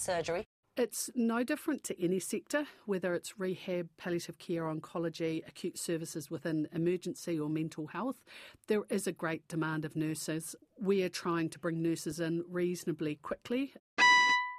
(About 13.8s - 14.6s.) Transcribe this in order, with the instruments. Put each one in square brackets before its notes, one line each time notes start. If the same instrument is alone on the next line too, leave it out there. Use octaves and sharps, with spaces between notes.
[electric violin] B5